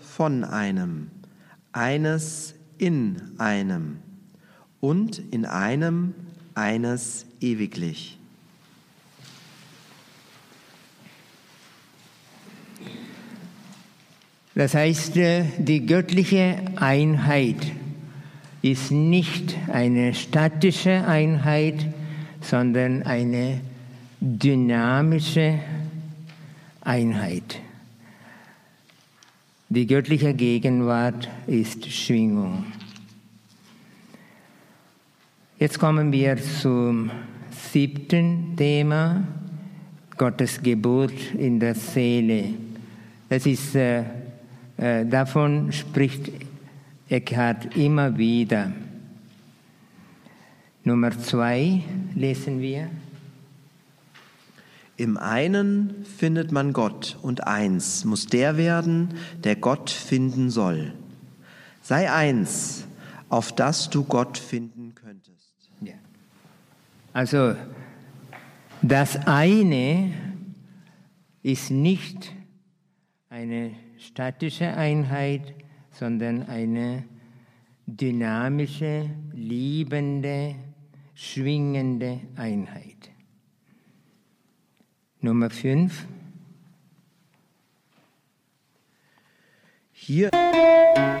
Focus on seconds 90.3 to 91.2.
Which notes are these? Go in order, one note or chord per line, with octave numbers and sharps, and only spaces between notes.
F4
E4
C#3